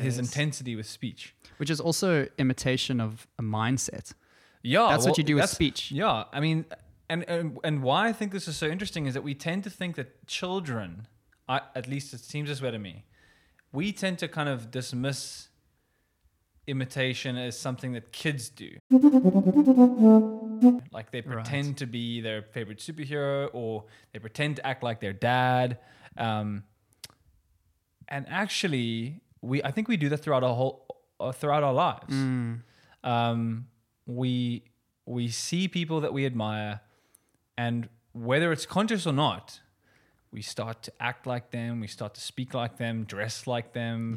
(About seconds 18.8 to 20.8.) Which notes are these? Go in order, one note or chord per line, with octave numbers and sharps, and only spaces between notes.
C4
D4
C4
F#3
G3
F#3
D4
C4
B3
A3
B3